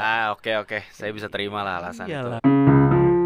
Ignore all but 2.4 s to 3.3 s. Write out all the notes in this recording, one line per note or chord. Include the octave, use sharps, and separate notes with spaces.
C#3
C#2
F3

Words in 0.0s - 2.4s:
Ah oke okay, oke. Okay. saya bisa terima lah alasan Iyalah.